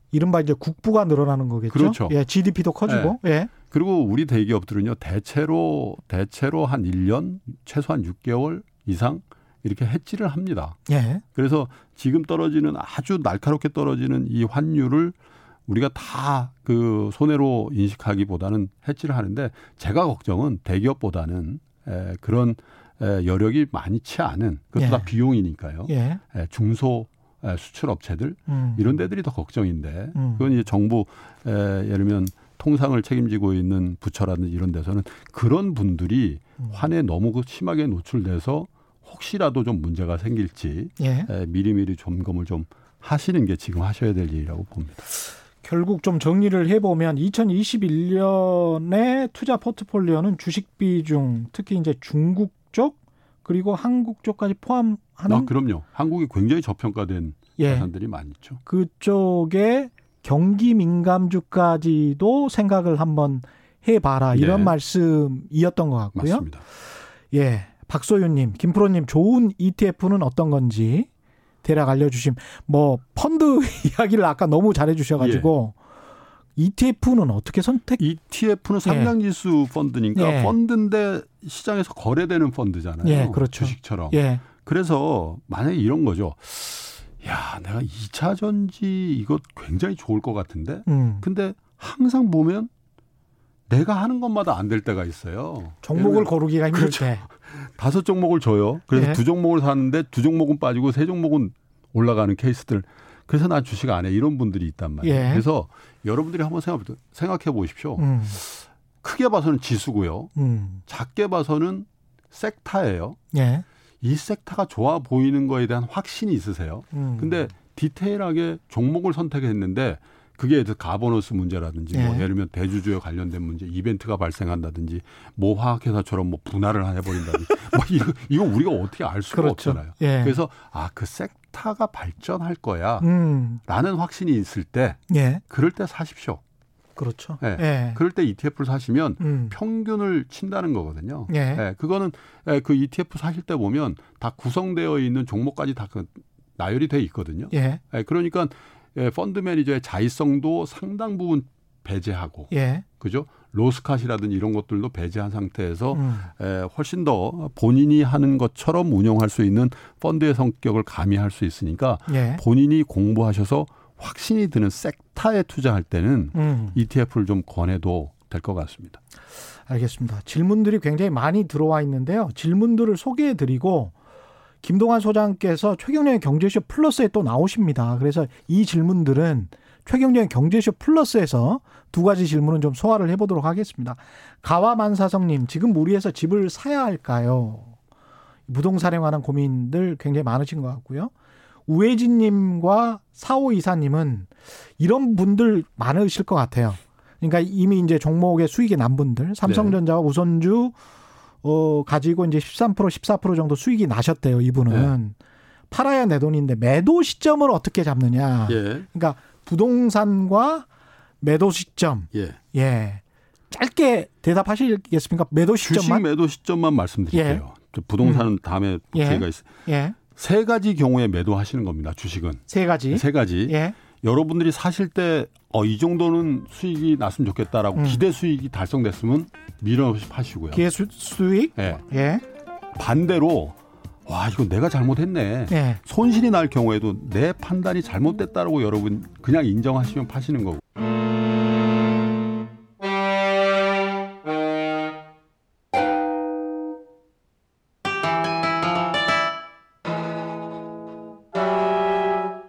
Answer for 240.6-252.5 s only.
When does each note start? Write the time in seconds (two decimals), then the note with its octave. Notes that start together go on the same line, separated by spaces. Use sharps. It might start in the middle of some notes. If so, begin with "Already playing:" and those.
240.77 A#2 A3
242.82 G3
244.26 D#3
245.74 D#4 B4 D5 F5 G5
247.85 G4
248.03 E3
248.24 G#5
248.43 E4
248.62 F3
248.75 E3
248.94 D5
249.08 E4
249.85 A2 E3 G#3
251.35 F#3 G3 F#4 G4 E5 G#5